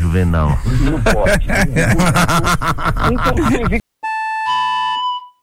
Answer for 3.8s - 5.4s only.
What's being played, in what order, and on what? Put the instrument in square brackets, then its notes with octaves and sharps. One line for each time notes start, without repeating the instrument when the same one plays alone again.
[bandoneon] A5
[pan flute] B5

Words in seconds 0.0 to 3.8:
Juvenal. Não pode. Inclusive